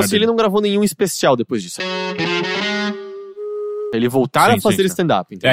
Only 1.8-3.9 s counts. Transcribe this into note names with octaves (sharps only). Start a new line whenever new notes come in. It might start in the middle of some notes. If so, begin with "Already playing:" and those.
Already playing: F#3
G#4
E3
F3
F#3
G3
G#3 G4
G#4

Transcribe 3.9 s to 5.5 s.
Aí ele voltaram Sim, a fazer stand-up, entendeu?